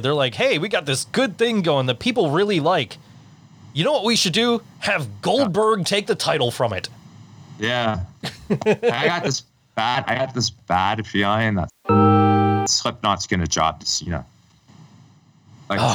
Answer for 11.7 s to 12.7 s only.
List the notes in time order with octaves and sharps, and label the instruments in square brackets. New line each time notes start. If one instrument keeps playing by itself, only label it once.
[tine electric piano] G#2 A#4 E6 [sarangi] G4